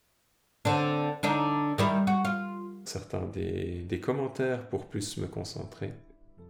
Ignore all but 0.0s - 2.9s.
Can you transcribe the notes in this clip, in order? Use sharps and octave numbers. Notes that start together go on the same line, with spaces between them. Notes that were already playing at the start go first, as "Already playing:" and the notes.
D3 C4 D4
D3 D4 D#4
D#3 G3 E4
F#4
F4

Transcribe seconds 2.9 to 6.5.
certains des, des, commentaires pour plus me concentrer.